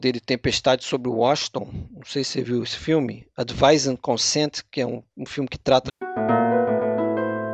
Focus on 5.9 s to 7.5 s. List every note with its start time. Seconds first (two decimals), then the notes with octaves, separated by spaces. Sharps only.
6.01 F#4
6.16 A2
6.28 A#2
6.51 B4
6.67 A2
6.81 A2
6.98 E4
7.17 C5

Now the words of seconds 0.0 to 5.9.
dele, Tempestade sobre Washington. Não sei se você viu esse filme. Advise and Consent, que é um, um filme que trata.